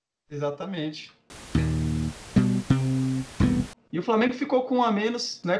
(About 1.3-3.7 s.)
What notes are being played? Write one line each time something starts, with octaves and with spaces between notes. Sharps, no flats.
D#2 A#2
B2 G3
C3 C4
E1 C2 A2 B3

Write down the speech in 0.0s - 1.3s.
Exatamente.